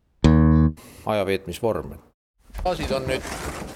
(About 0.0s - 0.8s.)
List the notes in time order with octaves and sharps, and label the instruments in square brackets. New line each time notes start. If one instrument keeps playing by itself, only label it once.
[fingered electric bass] D#2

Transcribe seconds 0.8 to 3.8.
ajaveetmisvorm gaasid on nüüd